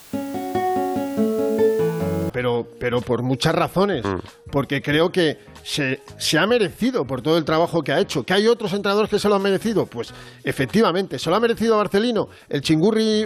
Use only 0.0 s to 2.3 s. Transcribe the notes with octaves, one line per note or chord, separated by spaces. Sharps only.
C#4
F#4
F#4
C#4
C#4
A3
C#4
A4
E3
F#2